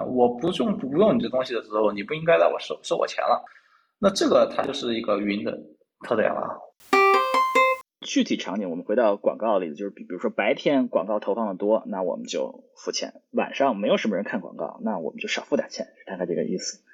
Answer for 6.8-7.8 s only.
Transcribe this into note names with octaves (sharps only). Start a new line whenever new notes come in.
G4
C5
C6
C5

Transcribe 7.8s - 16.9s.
具体场景，我们回到广告例子，就是比比如说白天广告投放的多，那我们就付钱；晚上没有什么人看广告，那我们就少付点钱，大概这个意思。